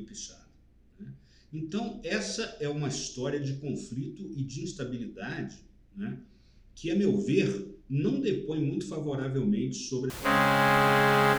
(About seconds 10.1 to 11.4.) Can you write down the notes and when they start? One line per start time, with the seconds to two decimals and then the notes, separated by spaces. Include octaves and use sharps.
10.24 C#3 G#3 C4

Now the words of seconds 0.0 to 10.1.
empichada. Né? Então, essa é uma história de conflito e de instabilidade né, que, a meu ver, não depõe muito favoravelmente sobre